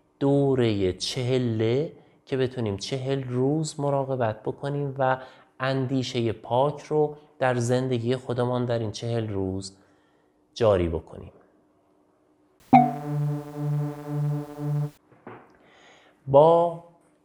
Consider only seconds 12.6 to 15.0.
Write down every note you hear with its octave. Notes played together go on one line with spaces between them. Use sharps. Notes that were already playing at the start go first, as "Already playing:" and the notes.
D3 B3 F5 F#5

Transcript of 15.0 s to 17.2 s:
با